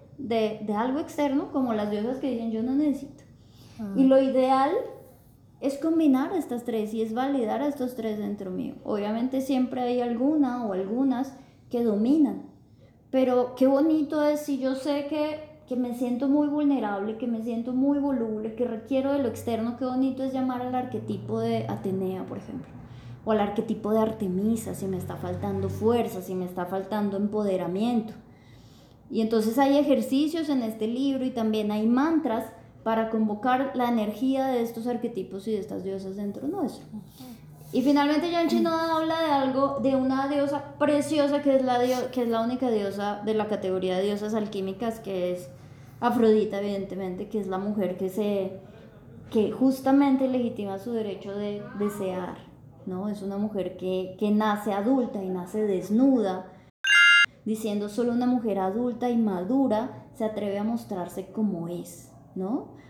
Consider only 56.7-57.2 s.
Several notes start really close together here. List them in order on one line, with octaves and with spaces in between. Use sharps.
G6 F7 G#6 C7 F6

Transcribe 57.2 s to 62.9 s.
diciendo solo una mujer adulta y madura se atreve a mostrarse como es, ¿no?